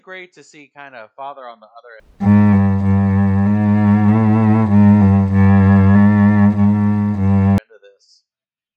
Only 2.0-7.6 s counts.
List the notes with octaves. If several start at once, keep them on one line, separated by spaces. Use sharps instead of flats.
G#2
G2
G2
G#2
A2
G#2
G2
G2
G#2
G#2
G2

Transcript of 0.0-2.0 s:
great to see kind of Father on the other